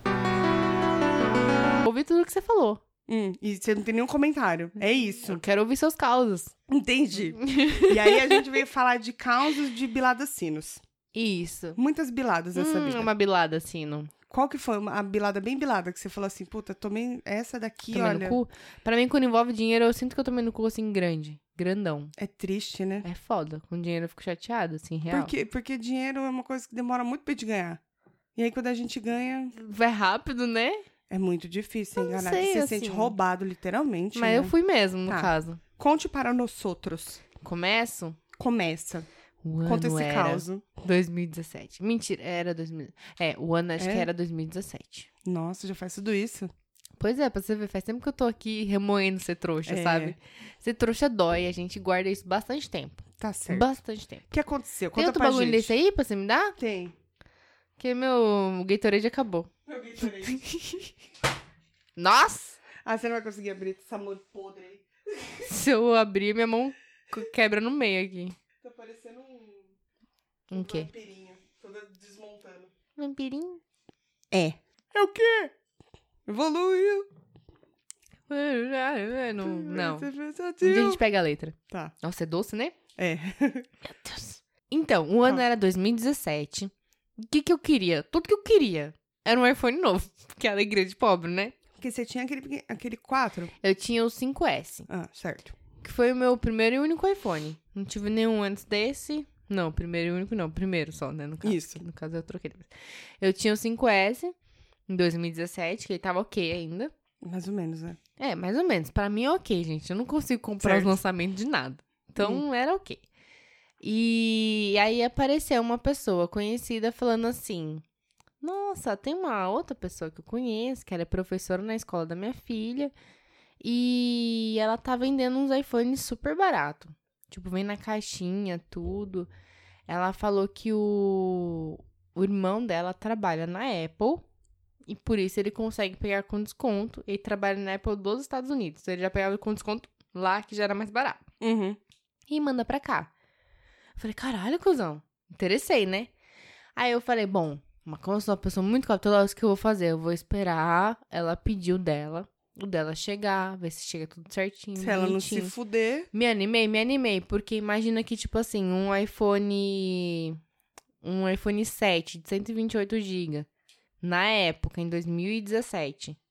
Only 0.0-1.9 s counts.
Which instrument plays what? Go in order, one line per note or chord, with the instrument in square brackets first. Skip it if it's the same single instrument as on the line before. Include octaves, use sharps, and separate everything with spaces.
[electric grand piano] B2 G3 G4
F#4
E4
F#4
E4
D4
A3 B3
B2
B3
C#4
D4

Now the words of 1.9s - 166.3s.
ouvi tudo que você falou. Hum, e você não tem nenhum comentário. É isso. Eu quero ouvir seus causos. Entendi. e aí a gente veio falar de causos de biladas sinos. Isso. Muitas biladas nessa Hum, vida. uma bilada, não. Qual que foi uma- a bilada bem bilada que você falou assim, puta, tomei essa daqui, Tomei olha. no cu. Pra mim, quando envolve dinheiro, eu sinto que eu tomei no cu, assim, grande. Grandão. É triste, né? É foda. Com dinheiro eu fico chateada, assim, real. Porque, porque dinheiro é uma coisa que demora muito pra gente ganhar. E aí quando a gente ganha, Vai rápido, né? é muito difícil Eu enganar. sei, Você se assim. sente roubado, literalmente. Mas né? eu fui mesmo, no Tá. caso. Conte para nós outros. Começo? Começa. O Conta ano esse era caso. 2017. Mentira, era 2000. É, o ano acho É? que era 2017. Nossa, já faz tudo isso? Pois é, pra você ver, faz tempo que eu tô aqui remoendo ser trouxa, É. sabe? Ser trouxa dói, a gente guarda isso bastante tempo. Tá certo. Bastante tempo. O que aconteceu? Tem Conta outro pra bagulho gente. desse aí pra você me dar? Tem. Porque meu Gatorade acabou. Nossa! Ah, você não vai conseguir abrir essa mão podre aí. Se eu abrir, minha mão quebra no meio aqui. Tá parecendo um, Um quê? vampirinho. Toda desmontando. Vampirinho? É. É o quê? Evoluiu. Não, não. Um dia a gente pega a letra. Tá. Nossa, é doce, né? É. Meu Deus. Então, o ano Tá. era 2017. O que que eu queria? Tudo que eu queria era um iPhone novo. Que é a alegria de pobre, né? Porque você tinha aquele, aquele 4. Eu tinha o 5S, Ah, certo. que foi o meu primeiro e único iPhone. Não tive nenhum antes desse. Não, primeiro e único não. Primeiro só, né? No caso. Isso. No caso, eu troquei. Eu tinha o 5S em 2017, que ele tava ok ainda. Mais ou menos, né? É, mais ou menos. Pra mim é ok, gente. Eu não consigo comprar Certo. os lançamentos de nada. Então era ok. E aí apareceu uma pessoa conhecida falando assim: Nossa, tem uma outra pessoa que eu conheço, que ela é professora na escola da minha filha. E ela tá vendendo uns iPhones super barato. Tipo, vem na caixinha, tudo. Ela falou que o, o irmão dela trabalha na Apple. E por isso ele consegue pegar com desconto. Ele trabalha na Apple dos Estados Unidos. Ele já pegava com desconto lá, que já era mais barato. Uhum. E manda pra cá. Eu falei, caralho, cuzão. Interessei, né? Aí eu falei, bom, mas como eu sou uma pessoa muito cautelosa, o que eu vou fazer? Eu vou esperar ela pedir o dela. O dela chegar, ver se chega tudo certinho. Se ela não se bonitinho. fuder. Me animei, me animei, porque imagina que, tipo assim, um iPhone. Um iPhone 7 de 128 GB. Na época, em 2017.